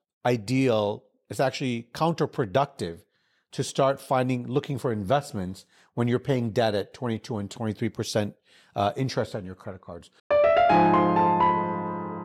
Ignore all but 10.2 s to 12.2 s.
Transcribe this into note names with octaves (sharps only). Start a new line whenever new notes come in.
D5
E5
F5
G#2 F3 G#5
C6
A5
B5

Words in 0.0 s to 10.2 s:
ideal. It's actually counterproductive to start finding, looking for investments when you're paying debt at 22 and 23% uh, interest on your credit cards.